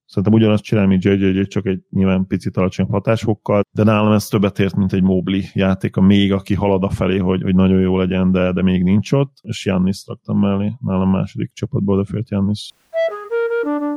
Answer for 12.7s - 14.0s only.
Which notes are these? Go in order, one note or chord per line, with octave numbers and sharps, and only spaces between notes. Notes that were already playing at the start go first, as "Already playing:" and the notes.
E5
G#4
A#4
A#4
D4
D4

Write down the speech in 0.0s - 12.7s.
Szerintem ugyanazt csinál, mint JJJ, csak egy nyilván picit alacsony hatásfokkal, de nálam ez többet ért, mint egy Mobley játék, a még aki halad a felé, hogy, hogy nagyon jó legyen, de, de még nincs ott, és Jannis raktam mellé, nálam második csapatból odafért Jannis